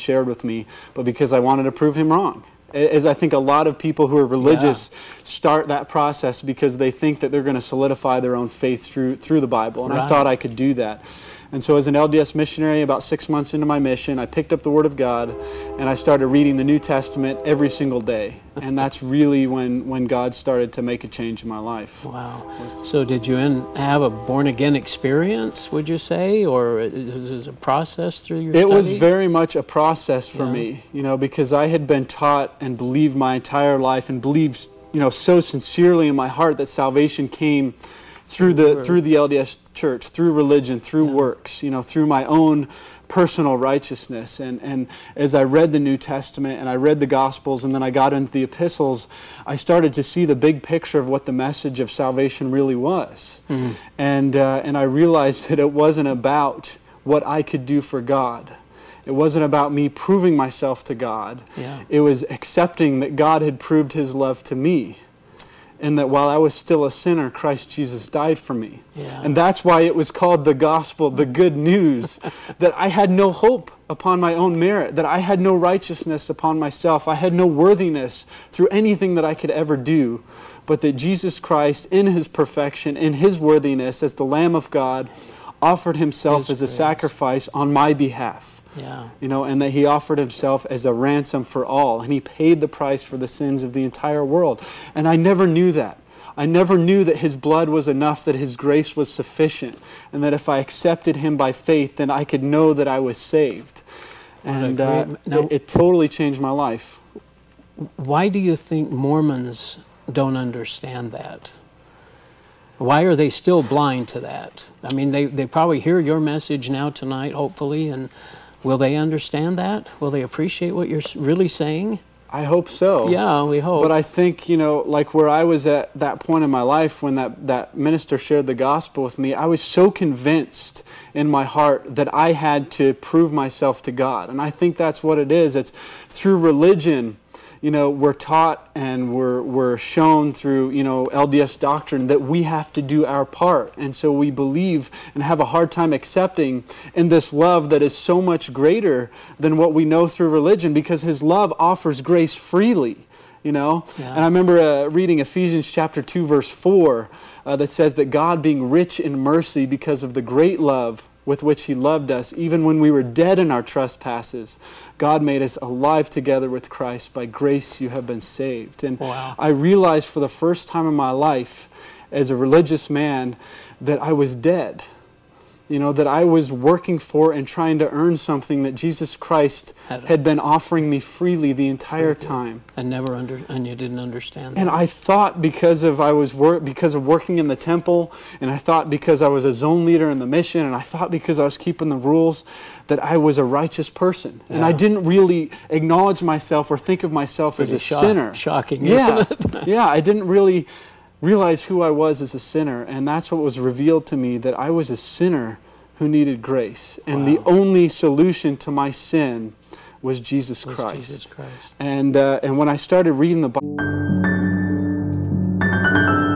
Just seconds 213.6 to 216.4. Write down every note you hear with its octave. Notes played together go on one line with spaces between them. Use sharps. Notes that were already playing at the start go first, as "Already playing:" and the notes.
Already playing: G2 D3
G1 G6
F#3
A6
G2
D3
G1
F#3
G2 A6
G6
F#6
D3 G6
E6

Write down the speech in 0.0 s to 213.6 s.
shared with me, but because I wanted to prove him wrong. As I think a lot of people who are religious yeah. start that process because they think that they're going to solidify their own faith through, through the Bible. And right. I thought I could do that. And so, as an LDS missionary, about six months into my mission, I picked up the Word of God and I started reading the New Testament every single day. And that's really when, when God started to make a change in my life. Wow. So, did you have a born again experience, would you say? Or is it a process through your It study? was very much a process for yeah. me, you know, because I had been taught and believed my entire life and believed, you know, so sincerely in my heart that salvation came through the through the LDS church, through religion, through yeah. works, you know, through my own personal righteousness. And, and as I read the New Testament and I read the Gospels and then I got into the epistles, I started to see the big picture of what the message of salvation really was. Mm-hmm. And, uh, and I realized that it wasn't about what I could do for God. It wasn't about me proving myself to God. Yeah. It was accepting that God had proved his love to me and that while I was still a sinner, Christ Jesus died for me. Yeah. And that's why it was called the gospel, the good news, that I had no hope upon my own merit, that I had no righteousness upon myself, I had no worthiness through anything that I could ever do, but that Jesus Christ, in his perfection, in his worthiness as the Lamb of God, offered himself his as a sacrifice on my behalf. Yeah. You know, and that he offered himself as a ransom for all, and he paid the price for the sins of the entire world. And I never knew that. I never knew that his blood was enough, that his grace was sufficient, and that if I accepted him by faith, then I could know that I was saved. And uh, now, it, it totally changed my life. Why do you think Mormons don't understand that? Why are they still blind to that? I mean, they, they probably hear your message now tonight, hopefully, and Will they understand that? Will they appreciate what you're really saying? I hope so. Yeah, we hope. But I think, you know, like where I was at that point in my life when that, that minister shared the gospel with me, I was so convinced in my heart that I had to prove myself to God. And I think that's what it is. It's through religion you know, we're taught and we're, we're shown through, you know, LDS doctrine that we have to do our part. And so we believe and have a hard time accepting in this love that is so much greater than what we know through religion because his love offers grace freely you know yeah. and i remember uh, reading ephesians chapter 2 verse 4 uh, that says that god being rich in mercy because of the great love with which He loved us, even when we were dead in our trespasses. God made us alive together with Christ. By grace you have been saved. And wow. I realized for the first time in my life, as a religious man, that I was dead you know, that I was working for and trying to earn something that Jesus Christ had been offering me freely the entire time. And never under and you didn't understand that. And I thought because of I was wor- because of working in the temple, and I thought because I was a zone leader in the mission, and I thought because I was keeping the rules, that I was a righteous person. Yeah. And I didn't really acknowledge myself or think of myself as a shock, sinner. Shocking, yeah. yeah, I didn't really realize who I was as a sinner, and that's what was revealed to me that I was a sinner who needed grace, and Wow. the only solution to my sin was Jesus Was Christ. Jesus Christ. And uh, and when I started reading the